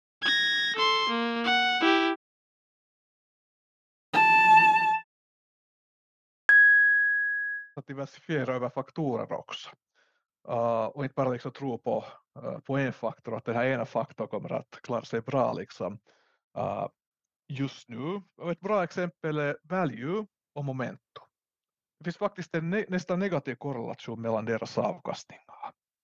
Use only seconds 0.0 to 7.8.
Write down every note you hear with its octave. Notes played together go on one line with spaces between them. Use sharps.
G#6 A#6
A4 C6
A#3
F#5
E4 G4
A5
G#6